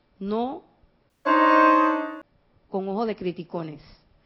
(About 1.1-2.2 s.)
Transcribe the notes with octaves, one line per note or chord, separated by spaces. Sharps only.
D4 D#4 C5 C#5 D#5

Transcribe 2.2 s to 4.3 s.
con ojos de criticones,